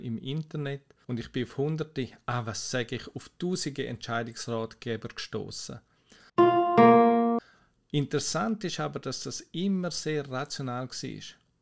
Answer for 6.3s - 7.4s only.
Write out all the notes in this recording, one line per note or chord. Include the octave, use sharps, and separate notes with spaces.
F4
A#3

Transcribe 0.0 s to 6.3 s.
im Internet und ich bin auf hunderte, ah was sage ich, auf tausende Entscheidungsratgeber gestoßen.